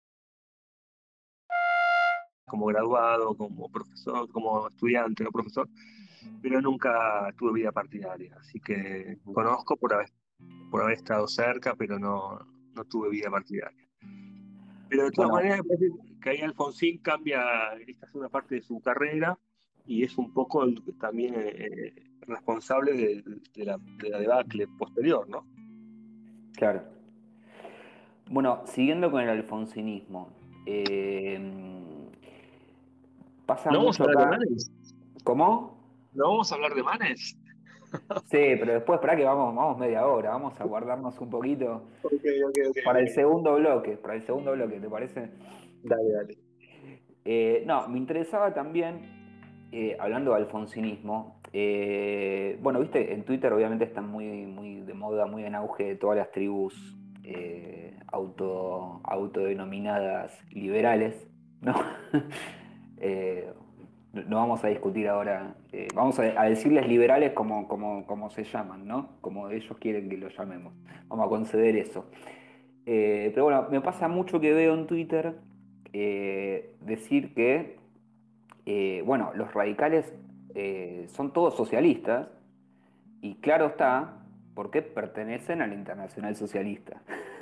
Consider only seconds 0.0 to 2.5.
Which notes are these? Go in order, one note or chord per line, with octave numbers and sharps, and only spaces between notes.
F5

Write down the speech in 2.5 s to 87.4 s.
como graduado, como profesor, como estudiante o profesor, pero nunca tuve vida partidaria, así que conozco por haber, por haber estado cerca, pero no, no tuve vida partidaria. Pero de todas maneras, me parece que ahí Alfonsín cambia esta segunda parte de su carrera y es un poco también eh, responsable de, la, de la debacle posterior, ¿no? Claro. Bueno, siguiendo con el alfonsinismo. Eh, pasa ¿No vamos a hablar de Manes? ¿Cómo? ¿No vamos a hablar de Manes? Sí, pero después, para que vamos, vamos media hora, vamos a guardarnos un poquito para el segundo bloque, para el segundo bloque, ¿te parece? Dale, dale. Eh, no, me interesaba también, eh, hablando de alfonsinismo, bueno, viste, en Twitter obviamente están muy, muy de moda, muy en auge todas las tribus eh, auto, autodenominadas liberales, ¿no? Eh, no vamos a discutir ahora, eh, vamos a, decirles liberales como, se llaman, ¿no? Como ellos quieren que lo llamemos. Vamos a conceder eso. pero bueno, me pasa mucho que veo en Twitter decir que, bueno, los radicales son todos socialistas y claro está, porque pertenecen a la Internacional Socialista.